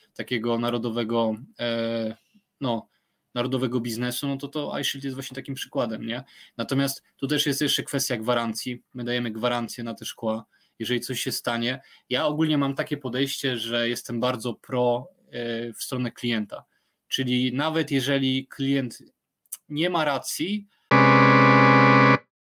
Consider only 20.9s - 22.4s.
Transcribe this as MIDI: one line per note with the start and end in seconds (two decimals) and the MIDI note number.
20.91 22.15 48
20.91 22.15 56
20.91 22.15 61
20.91 22.15 71
20.91 22.15 74